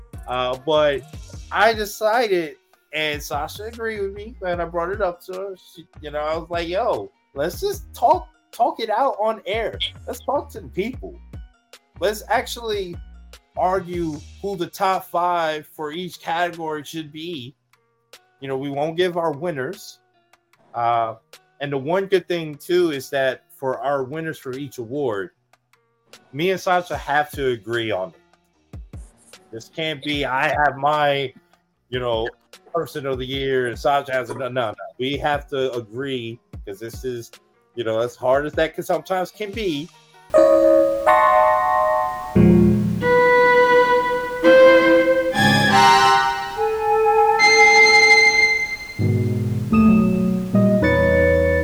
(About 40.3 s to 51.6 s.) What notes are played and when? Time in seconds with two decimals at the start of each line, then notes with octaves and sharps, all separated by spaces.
40.34 E4 C#5 D#5
41.07 D#5 F#5 A5 C6 C#6 A#6
42.35 D#2 A#2 F3 G#3
43.03 B4
44.43 E4 C5
45.34 G#1 C#2 G5 G#5 G#6 A6
45.71 G4 G5 A#5 C6 E6 F#6
46.56 A4 G#5
47.40 C7
48.99 G#2 B2 D#3
49.70 A#1 D#2 A3 D#6 E7
49.87 B2 F#3
50.53 A#2 G3 D#5
50.81 E2 D#4 B4 C#5 A6 C#7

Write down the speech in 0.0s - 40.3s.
uh but i decided and sasha agreed with me and i brought it up to her she, you know i was like yo let's just talk talk it out on air. Let's talk to the people. Let's actually argue who the top five for each category should be. You know, we won't give our winners. Uh, and the one good thing too is that for our winners for each award, me and Sasha have to agree on it. This can't be I have my, you know, person of the year and Sasha has a no, no, no. We have to agree because this is you know, as hard as that can sometimes can be.